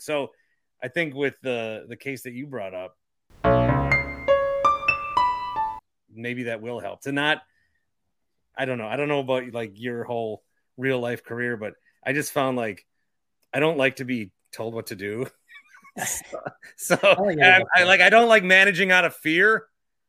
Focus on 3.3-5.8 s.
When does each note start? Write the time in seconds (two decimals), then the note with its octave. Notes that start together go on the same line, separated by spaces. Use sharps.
3.44 B1
3.69 C#2
3.92 C7
4.28 C#5
4.65 D6
4.88 E7
5.17 B5
5.56 A5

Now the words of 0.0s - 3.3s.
So I think with the the case that you brought up,